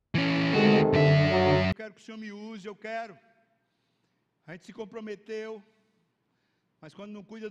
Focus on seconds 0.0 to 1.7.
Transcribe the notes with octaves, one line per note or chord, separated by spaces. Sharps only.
E3 C#4
D2 C3 D#3 G#3 F#4 A4
F#2 D3 E5
F#3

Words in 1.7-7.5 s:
quero que o Senhor me use, eu quero. A gente se comprometeu, mas quando não cuida